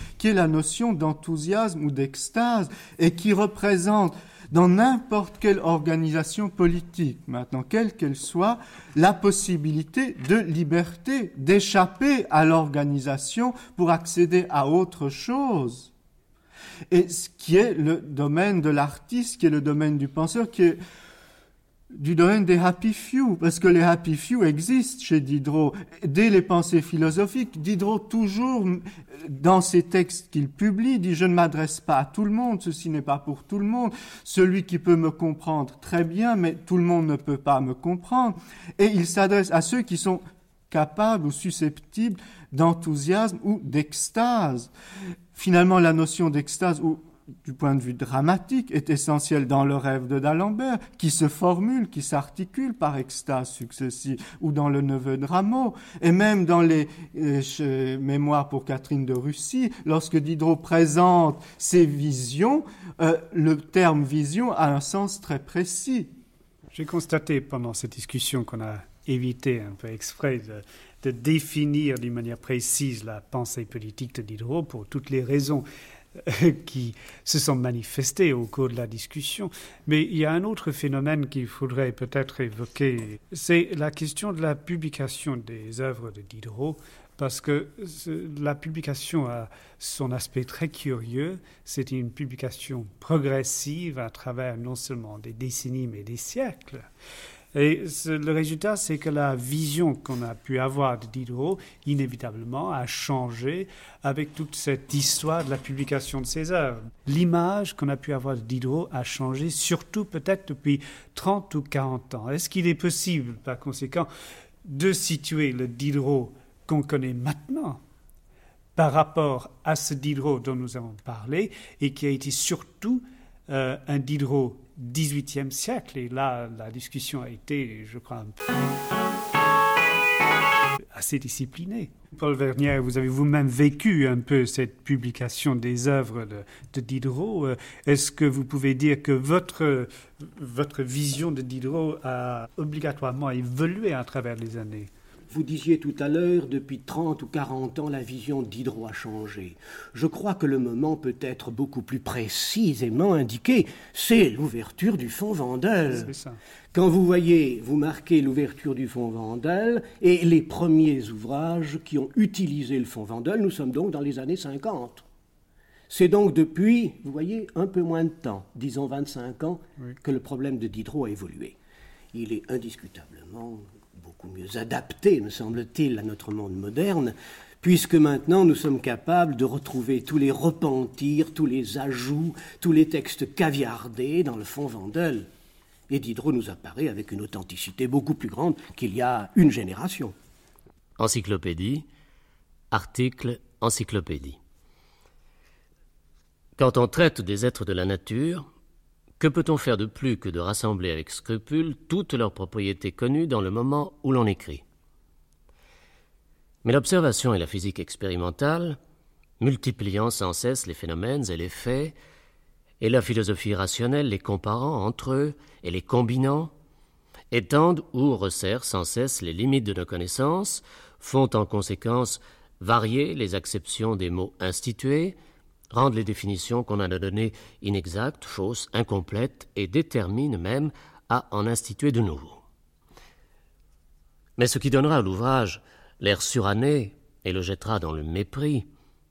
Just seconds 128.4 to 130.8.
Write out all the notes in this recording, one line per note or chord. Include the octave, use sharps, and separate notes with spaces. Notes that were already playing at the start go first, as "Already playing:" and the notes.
Already playing: G#4 B4
C#3 F#3 B3
F#3 A3 C#4
D#3 G#3 C#4 A4 C#5
E3 G#3 C#4 G#4 B4
D#3 G#3 C#4 F#4 A4
G#4 B4
A4 C#5
A4 C#5
C#3 G#4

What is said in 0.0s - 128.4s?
qui est la notion d'enthousiasme ou d'extase, et qui représente dans n'importe quelle organisation politique, maintenant quelle qu'elle soit, la possibilité de liberté, d'échapper à l'organisation pour accéder à autre chose. Et ce qui est le domaine de l'artiste, qui est le domaine du penseur, qui est du domaine des happy few, parce que les happy few existent chez Diderot. Dès les pensées philosophiques, Diderot toujours, dans ses textes qu'il publie, dit je ne m'adresse pas à tout le monde, ceci n'est pas pour tout le monde. Celui qui peut me comprendre très bien, mais tout le monde ne peut pas me comprendre. Et il s'adresse à ceux qui sont capables ou susceptibles d'enthousiasme ou d'extase. Finalement, la notion d'extase ou du point de vue dramatique, est essentiel dans le rêve de d'Alembert, qui se formule, qui s'articule par extase successive, ou dans le neveu de Rameau, et même dans les euh, mémoires pour Catherine de Russie, lorsque Diderot présente ses visions, euh, le terme vision a un sens très précis. J'ai constaté pendant cette discussion qu'on a évité un peu exprès de, de définir d'une manière précise la pensée politique de Diderot pour toutes les raisons qui se sont manifestés au cours de la discussion. Mais il y a un autre phénomène qu'il faudrait peut-être évoquer, c'est la question de la publication des œuvres de Diderot parce que la publication a son aspect très curieux. C'est une publication progressive à travers non seulement des décennies mais des siècles. Et le résultat, c'est que la vision qu'on a pu avoir de Diderot, inévitablement, a changé avec toute cette histoire de la publication de ses œuvres. L'image qu'on a pu avoir de Diderot a changé, surtout peut-être depuis 30 ou 40 ans. Est-ce qu'il est possible, par conséquent, de situer le Diderot qu'on connaît maintenant par rapport à ce Diderot dont nous avons parlé et qui a été surtout euh, un Diderot 18e siècle. Et là, la discussion a été, je crois,